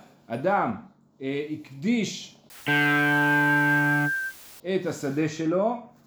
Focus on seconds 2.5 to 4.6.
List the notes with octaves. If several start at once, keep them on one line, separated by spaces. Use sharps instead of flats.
D3 G6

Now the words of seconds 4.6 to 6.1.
את השדה שלו